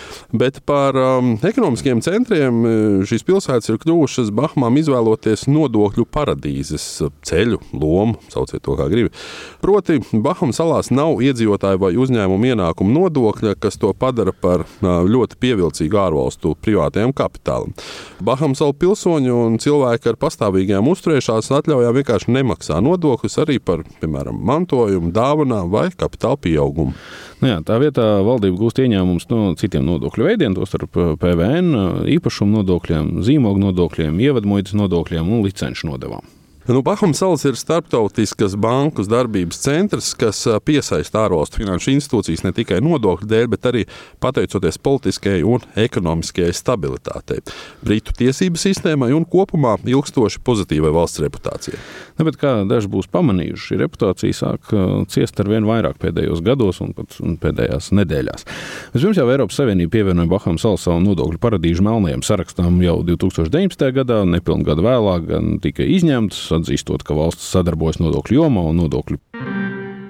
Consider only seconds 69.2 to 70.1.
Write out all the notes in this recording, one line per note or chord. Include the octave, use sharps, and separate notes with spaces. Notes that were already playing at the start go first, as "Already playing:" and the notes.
A#3
C3
G3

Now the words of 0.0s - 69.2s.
Bet par um, ekonomiskiem centriem šīs pilsētas ir kļuvušas Bahmām izvēloties nodokļu paradīzes ceļu, lomu, sauciet to kā gribi. Proti, Baham salās nav iedzīvotāju vai uzņēmumu ienākumu nodokļa, kas to padara par ļoti pievilcīgu ārvalstu privātajam kapitālam. Baham salu pilsoņu un cilvēki ar pastāvīgām uzturēšanās atļaujām vienkārši nemaksā nodokļus arī par, piemēram, mantojumu, dāvanām vai kapitāla pieaugumu. Nu jā, tā vietā valdība gūst ieņēmumus no citiem nodokļu veidiem, tostarp PVN, īpašumu nodokļiem, zīmogu nodokļiem, ievadmuitas nodokļiem un licenšu nodevām. Nu, Bahamas salas ir starptautiskas bankas darbības centrs, kas piesaista ārvalstu finanšu institūcijas ne tikai nodokļu dēļ, bet arī pateicoties politiskajai un ekonomiskajai stabilitātei, Britu tiesību sistēmai un kopumā ilgstoši pozitīvai valsts reputācijai. Ne, nu, kā daži būs pamanījuši, šī reputācija sāk ciest ar vien vairāk pēdējos gados un pat un pēdējās nedēļās. Vispirms jau Eiropas Savienība pievienoja Bahamas salas savu nodokļu paradīžu melnajam sarakstam jau 2019. gadā, nepilnu gadu vēlāk gan tika izņemts atzīstot, ka valsts sadarbojas nodokļu jomā un nodokļu